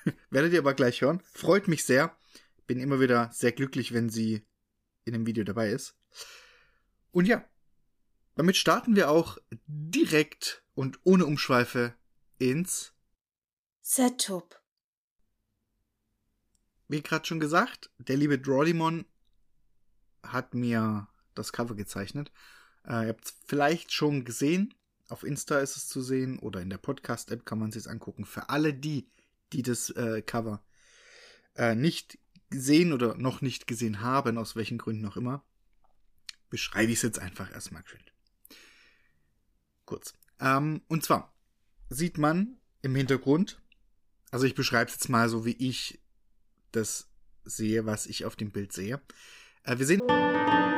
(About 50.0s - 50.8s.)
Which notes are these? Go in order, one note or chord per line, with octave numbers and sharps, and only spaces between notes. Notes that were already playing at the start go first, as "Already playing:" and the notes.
Already playing: B3
D4
D#4
D4 D#4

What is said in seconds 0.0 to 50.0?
Werdet ihr aber gleich hören. Freut mich sehr. Bin immer wieder sehr glücklich, wenn sie in dem Video dabei ist. Und ja, damit starten wir auch direkt und ohne Umschweife ins Setup. Wie gerade schon gesagt, der liebe Drawlimon hat mir das Cover gezeichnet. Äh, ihr habt es vielleicht schon gesehen. Auf Insta ist es zu sehen oder in der Podcast-App kann man sich angucken. Für alle die, die das äh, Cover äh, nicht gesehen oder noch nicht gesehen haben, aus welchen Gründen auch immer, beschreibe ich es jetzt einfach erstmal schön. Kurz. Ähm, und zwar sieht man im Hintergrund, also ich beschreibe es jetzt mal so, wie ich das sehe, was ich auf dem Bild sehe. Äh, wir sehen